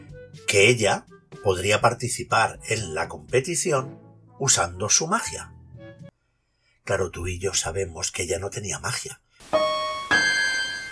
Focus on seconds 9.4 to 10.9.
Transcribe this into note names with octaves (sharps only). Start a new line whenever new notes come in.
D#5 C#6
G6 G#6 C7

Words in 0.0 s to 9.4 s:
que ella podría participar en la competición usando su magia. Claro, tú y yo sabemos que ella no tenía magia,